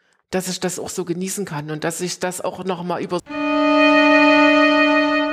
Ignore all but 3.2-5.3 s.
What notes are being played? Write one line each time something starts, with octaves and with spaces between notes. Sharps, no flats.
D4 D#5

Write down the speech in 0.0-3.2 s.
dass ich das auch so genießen kann und dass sich das auch noch mal über